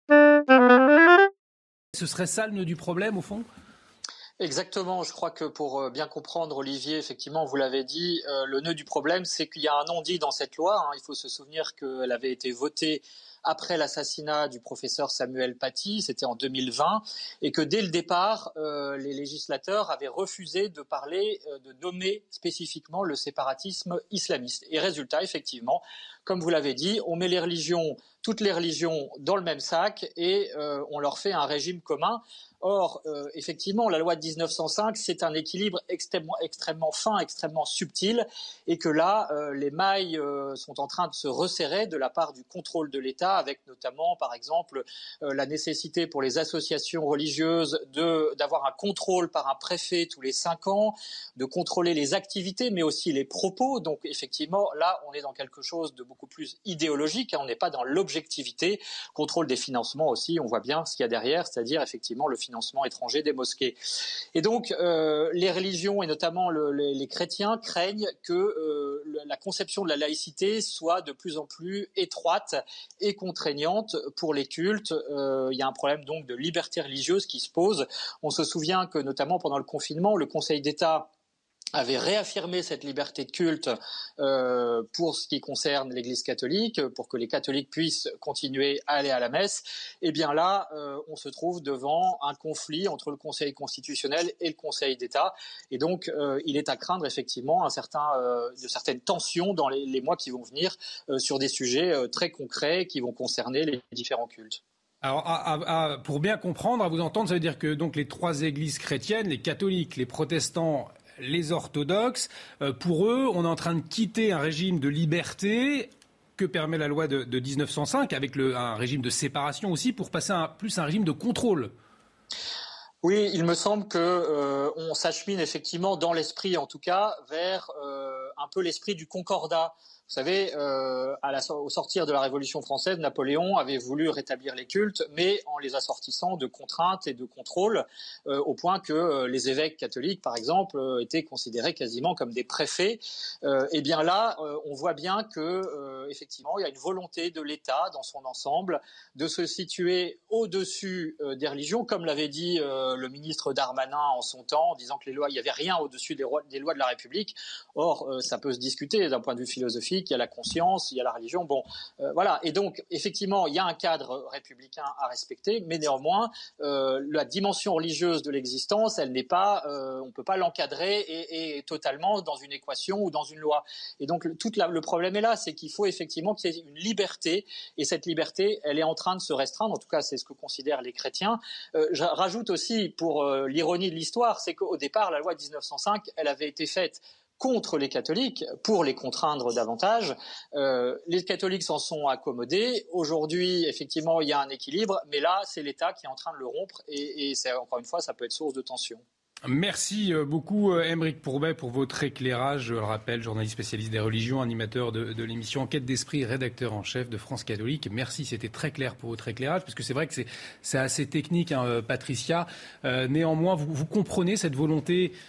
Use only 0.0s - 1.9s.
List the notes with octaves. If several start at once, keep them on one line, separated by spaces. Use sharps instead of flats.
D4
C4
B3
B3
C4
D4
E4
F4
G4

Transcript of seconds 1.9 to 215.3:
Ce serait ça le nœud du problème, au fond? Exactement. Je crois que pour euh, bien comprendre, Olivier, effectivement, vous l'avez dit, euh, le nœud du problème, c'est qu'il y a un non-dit dans cette loi. Hein. Il faut se souvenir qu'elle avait été votée après l'assassinat du professeur Samuel Paty, c'était en 2020, et que dès le départ, euh, les législateurs avaient refusé de parler, de nommer spécifiquement le séparatisme islamiste. Et résultat, effectivement, comme vous l'avez dit, on met les religions, toutes les religions dans le même sac et on leur fait un régime commun. Or, euh, effectivement, la loi de 1905, c'est un équilibre extrêmement, extrêmement, fin, extrêmement subtil, et que là, euh, les mailles euh, sont en train de se resserrer de la part du contrôle de l'État, avec notamment, par exemple, la nécessité pour les associations religieuses de d'avoir un contrôle par un préfet tous les cinq ans, de contrôler les activités, mais aussi les propos. Donc, effectivement, là, on est dans quelque chose de beaucoup plus idéologique. Hein. on n'est pas dans l'objectivité. Contrôle des financements aussi, on voit bien ce qu'il y a derrière, c'est-à-dire effectivement le financement financement étranger des mosquées. Et donc, euh, les religions, et notamment les, chrétiens, craignent que euh, la conception de la laïcité soit de plus en plus étroite et contraignante pour les cultes. Euh, il y a un problème donc de liberté religieuse qui se pose. On se souvient que, notamment pendant le confinement, le Conseil d'État avait réaffirmé cette liberté de culte euh, pour ce qui concerne l'Église catholique, pour que les catholiques puissent continuer à aller à la messe, eh bien là, euh, on se trouve devant un conflit entre le Conseil constitutionnel et le Conseil d'État, et donc euh, il est à craindre effectivement un certain, de certaines tensions dans les, les mois qui vont venir sur des sujets très concrets qui vont concerner les différents cultes. Alors, pour bien comprendre, à vous entendre, ça veut dire que donc les trois églises chrétiennes, les catholiques, les protestants les orthodoxes. Euh, pour eux, on est en train de quitter un régime de liberté que permet la loi de, 1905, avec un régime de séparation aussi, pour passer à plus un régime de contrôle. Oui, il me semble que euh, on s'achemine effectivement dans l'esprit, en tout cas, vers euh, un peu l'esprit du concordat. Vous savez, euh, au sortir de la Révolution française, Napoléon avait voulu rétablir les cultes, mais en les assortissant de contraintes et de contrôles, euh, au point que euh, les évêques catholiques, par exemple, étaient considérés quasiment comme des préfets. Et bien là, on voit bien que effectivement, il y a une volonté de l'État dans son ensemble de se situer au-dessus des religions, comme l'avait dit le ministre Darmanin en son temps, en disant que les lois, il n'y avait rien au-dessus des, des, lois de la République. Or, ça peut se discuter d'un point de vue philosophique il y a la conscience, il y a la religion. Bon, euh, voilà. Et donc, effectivement, il y a un cadre républicain à respecter, mais néanmoins, euh, la dimension religieuse de l'existence, elle n'est pas, euh, on peut pas l'encadrer et, totalement dans une équation ou dans une loi. Et donc, tout le problème est là, c'est qu'il faut effectivement qu'il y ait une liberté, et cette liberté, elle est en train de se restreindre. En tout cas, c'est ce que considèrent les chrétiens. je rajoute aussi, pour l'ironie de l'histoire, c'est qu'au départ, la loi de 1905, elle avait été faite contre les catholiques pour les contraindre davantage. Euh, les catholiques s'en sont accommodés. Aujourd'hui, effectivement, il y a un équilibre, mais là, c'est l'État qui est en train de le rompre et, et encore une fois, ça peut être source de tension. Merci euh, beaucoup, euh, Émeric Pourbet, pour votre éclairage. Je le rappelle, journaliste spécialiste des religions, animateur de, l'émission Enquête d'esprit, rédacteur en chef de France Catholique. Merci, c'était très clair pour votre éclairage, parce que c'est vrai que c'est assez technique, hein, euh, Patricia. néanmoins, vous, comprenez cette volonté